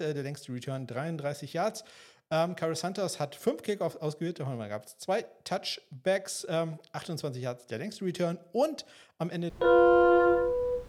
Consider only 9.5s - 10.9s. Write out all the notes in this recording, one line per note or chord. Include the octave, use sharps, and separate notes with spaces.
F4 B4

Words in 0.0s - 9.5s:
Äh, der längste Return 33 Yards. Ähm, Carlos Santos hat fünf Kickoffs ausgeführt. Da gab es zwei Touchbacks, ähm, 28 Yards der längste Return. Und am Ende